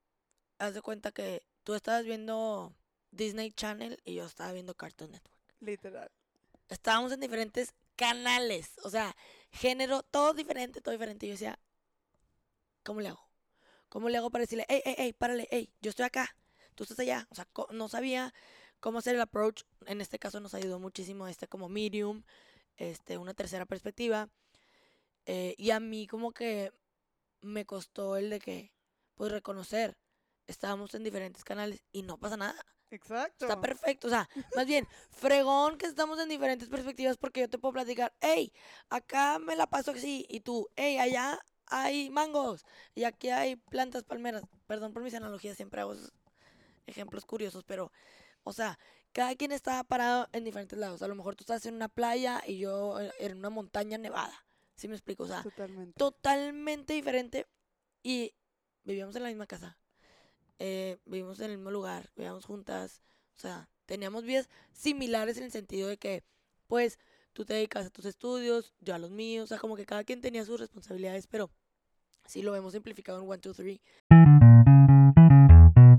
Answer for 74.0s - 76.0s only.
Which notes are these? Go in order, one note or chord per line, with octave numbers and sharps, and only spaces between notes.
E3
D3
A#2
C#3
C#3
E3
C#3
E2
B2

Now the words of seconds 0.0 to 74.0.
haz de cuenta que tú estabas viendo Disney Channel y yo estaba viendo Cartoon Network. Literal. Estábamos en diferentes canales, o sea, género, todo diferente, todo diferente. Y yo decía, ¿cómo le hago? ¿Cómo le hago para decirle, hey, hey, hey, párale, hey, yo estoy acá, tú estás allá? O sea, no sabía cómo hacer el approach. En este caso nos ayudó muchísimo este como medium, este, una tercera perspectiva. Eh, y a mí como que me costó el de que, pues reconocer, estábamos en diferentes canales y no pasa nada. Exacto. Está perfecto, o sea, más bien, fregón que estamos en diferentes perspectivas porque yo te puedo platicar, hey, acá me la paso así, y tú, hey, allá hay mangos, y aquí hay plantas palmeras. Perdón por mis analogías, siempre hago esos ejemplos curiosos, pero, o sea, cada quien está parado en diferentes lados. A lo mejor tú estás en una playa y yo eh, en una montaña nevada. ¿Sí me explico? O sea, Totalmente. totalmente diferente y vivíamos en la misma casa. Eh, vivimos en el mismo lugar, vivíamos juntas, o sea, teníamos vidas similares en el sentido de que, pues, tú te dedicas a tus estudios, yo a los míos, o sea, como que cada quien tenía sus responsabilidades, pero si lo hemos simplificado en 1, 2, 3,